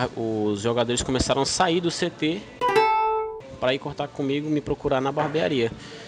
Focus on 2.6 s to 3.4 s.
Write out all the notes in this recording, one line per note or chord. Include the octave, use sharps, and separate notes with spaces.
B4
G4
A4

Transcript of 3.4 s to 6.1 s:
para ir cortar comigo, me procurar na barbearia.